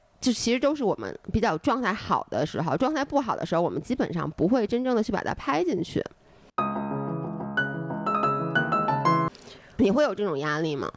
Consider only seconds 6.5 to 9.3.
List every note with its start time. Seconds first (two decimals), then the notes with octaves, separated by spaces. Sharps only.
6.58 C#2 D#6
6.75 C#2
6.91 C#3
7.07 E3
7.24 C#2
7.40 C#2
7.57 C#3 F#6
7.74 E3
7.90 C#2
8.06 G#3 E6
8.15 D#6
8.23 C#3 E6
8.39 E3
8.55 D#2 F#6
8.72 G#3 E6
8.88 C#3 A5
9.05 E3 C6